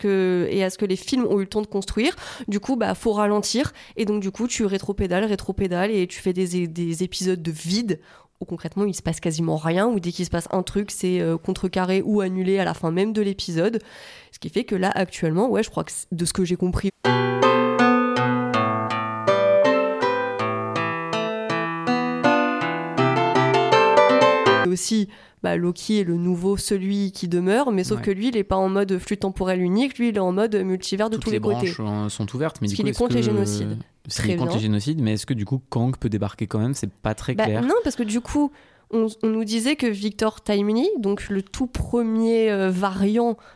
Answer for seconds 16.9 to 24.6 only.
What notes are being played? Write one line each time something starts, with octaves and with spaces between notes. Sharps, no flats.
B2 G4 B4
B3 A4 C5
B3
B2
A2
A2
G3 B4 D5
C4 A4 C5
A2 G4 B4
A2
E3
A3
E3
B3
B3 D4 F4
E3
C3 E4 G4
F4 A4
C3 E4 G4
F4 A4
G3 A4 C5
B4 D5
C4
A4 C5
A2 G4 B4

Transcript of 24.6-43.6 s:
aussi, bah, Loki est le nouveau celui qui demeure, mais sauf Ouais. que lui, il est pas en mode flux temporel unique, lui, il est en mode multivers de Toutes tous les, les, côtés. branches euh, sont ouvertes, mais Parce du qu'il coup, est contre les que- génocides. Parce Très contre bien. les génocides, mais est-ce que du coup Kang peut débarquer quand même? C'est pas très Bah, clair. non, parce que du coup, on, on nous disait que Victor Timely, donc le tout premier euh, variant